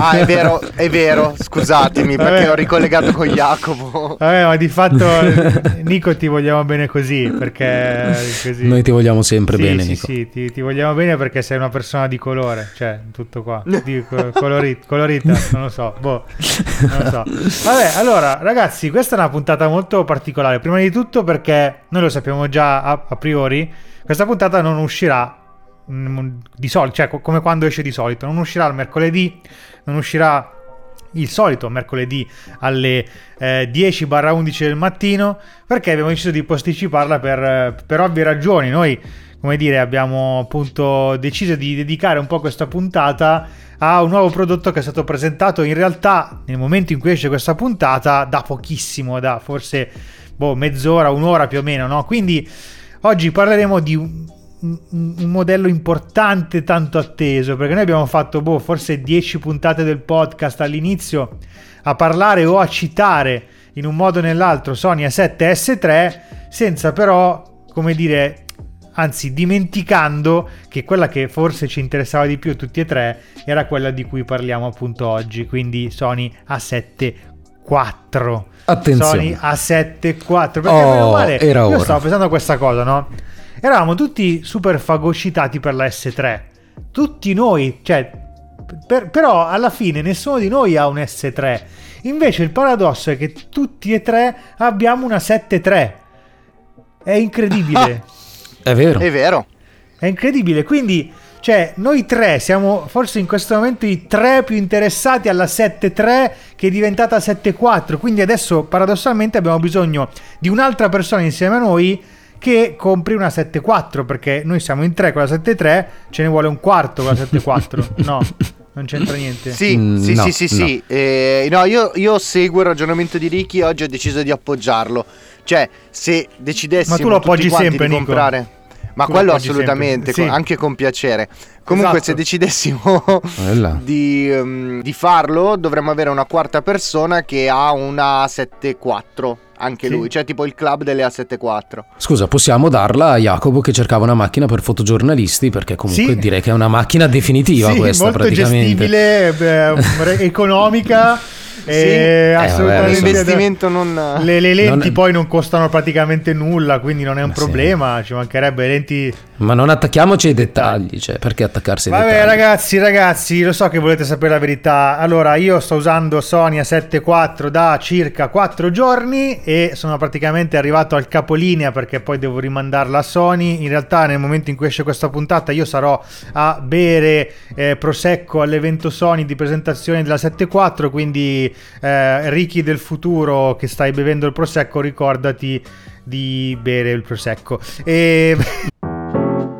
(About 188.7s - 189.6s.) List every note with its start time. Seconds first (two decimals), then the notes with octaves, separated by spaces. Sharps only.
188.83 E2
189.14 C3 F3 A3 C#4